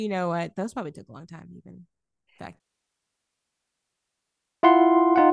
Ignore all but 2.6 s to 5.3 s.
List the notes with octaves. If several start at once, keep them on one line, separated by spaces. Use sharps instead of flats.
E4 F4 F#5 C6
D#4 F4 F#5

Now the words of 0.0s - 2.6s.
you know what? Those probably took a long time even back